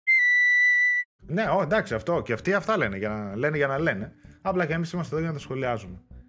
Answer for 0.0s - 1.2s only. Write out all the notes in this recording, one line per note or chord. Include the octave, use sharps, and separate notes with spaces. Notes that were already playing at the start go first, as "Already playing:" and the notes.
C7
B6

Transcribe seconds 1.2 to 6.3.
Ναι, ό, εντάξει, αυτό. Και αυτοί αυτά λένε για να λένε. Για να λένε. Απλά και εμείς είμαστε εδώ για να τα σχολιάζουμε.